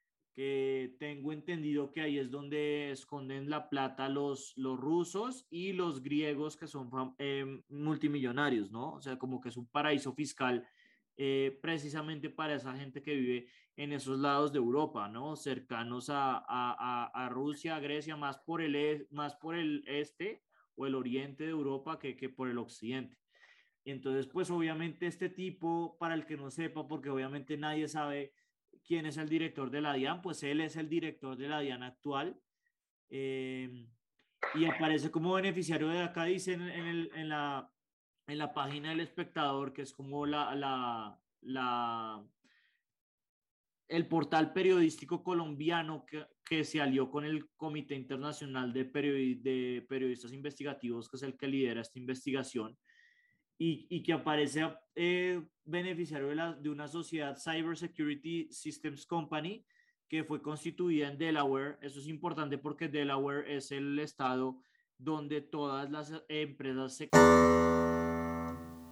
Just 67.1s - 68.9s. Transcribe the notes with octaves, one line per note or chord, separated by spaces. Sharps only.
E2 D4 D5 A#5